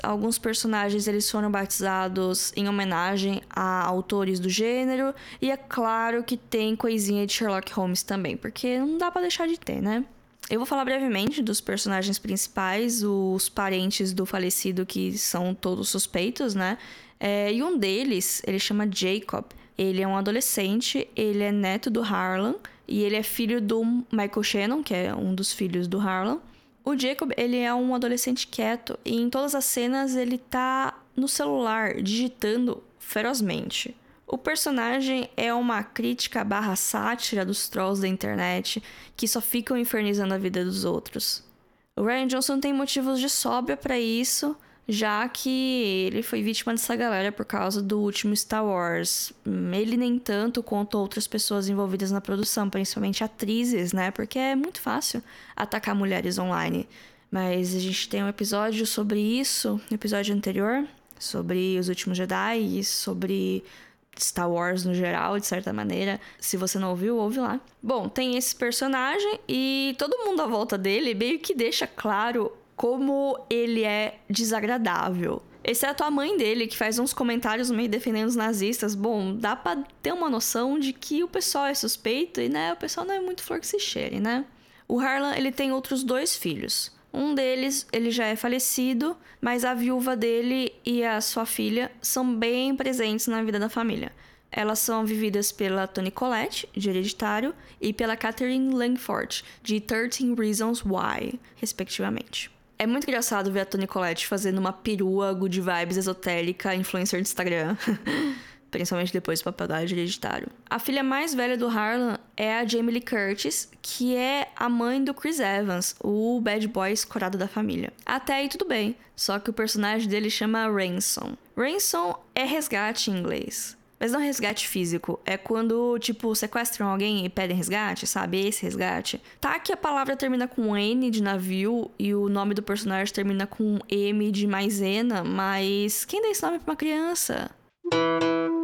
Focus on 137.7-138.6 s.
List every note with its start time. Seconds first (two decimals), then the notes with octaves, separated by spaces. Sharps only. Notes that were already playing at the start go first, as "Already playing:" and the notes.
137.85 F4
137.92 E3 E4
138.21 E3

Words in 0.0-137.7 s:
Alguns personagens eles foram batizados em homenagem a autores do gênero e é claro que tem coisinha de Sherlock Holmes também, porque não dá para deixar de ter, né? Eu vou falar brevemente dos personagens principais, os parentes do falecido que são todos suspeitos, né? É, e um deles, ele chama Jacob. Ele é um adolescente, ele é neto do Harlan e ele é filho do Michael Shannon, que é um dos filhos do Harlan. O Jacob, ele é um adolescente quieto e em todas as cenas ele tá no celular digitando ferozmente. O personagem é uma crítica barra sátira dos trolls da internet que só ficam infernizando a vida dos outros. O Ryan Johnson tem motivos de sobra para isso, já que ele foi vítima dessa galera por causa do último Star Wars. Ele nem tanto quanto outras pessoas envolvidas na produção, principalmente atrizes, né? Porque é muito fácil atacar mulheres online. Mas a gente tem um episódio sobre isso, no episódio anterior, sobre os últimos Jedi e sobre Star Wars no geral, de certa maneira. Se você não ouviu, ouve lá. Bom, tem esse personagem e todo mundo à volta dele meio que deixa claro como ele é desagradável. Exceto a mãe dele, que faz uns comentários meio defendendo os nazistas. Bom, dá pra ter uma noção de que o pessoal é suspeito e, né, o pessoal não é muito flor que se cheire, né? O Harlan, ele tem outros dois filhos. Um deles, ele já é falecido, mas a viúva dele e a sua filha são bem presentes na vida da família. Elas são vividas pela Toni Collette, de Hereditário, e pela Catherine Langford, de 13 Reasons Why, respectivamente. É muito engraçado ver a Toni Collette fazendo uma perua good vibes esotérica influencer de Instagram. Principalmente depois do papel da hereditário. A filha mais velha do Harlan é a Jamie Lee Curtis, que é a mãe do Chris Evans, o bad boy escorado da família. Até aí tudo bem, só que o personagem dele chama Ransom. Ransom é resgate em inglês. Mas não resgate físico. É quando, tipo, sequestram alguém e pedem resgate, sabe? Esse resgate. Tá que a palavra termina com N de navio e o nome do personagem termina com M de maisena, mas quem dá esse nome pra uma criança?